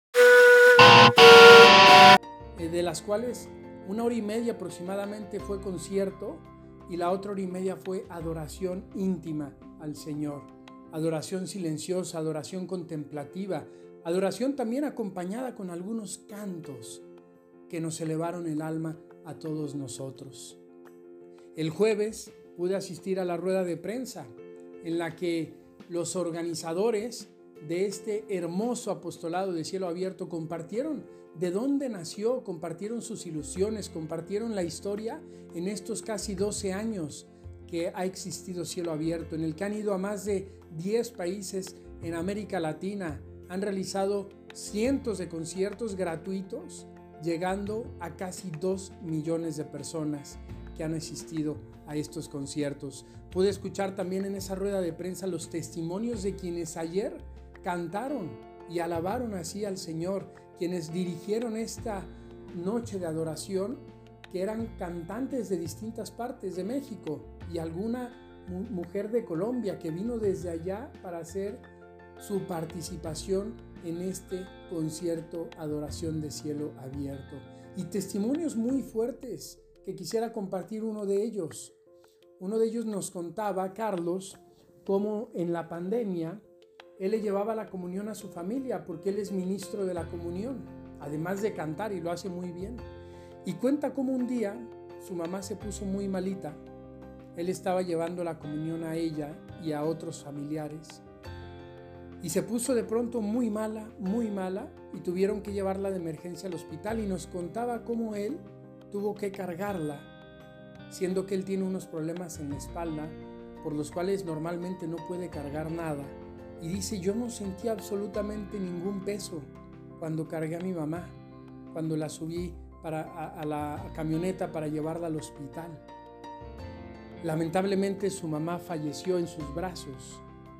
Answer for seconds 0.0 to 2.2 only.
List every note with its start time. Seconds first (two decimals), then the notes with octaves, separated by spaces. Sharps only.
0.16 B4
0.79 C2 A#2
1.18 G3 F#4 A#4
1.88 F#5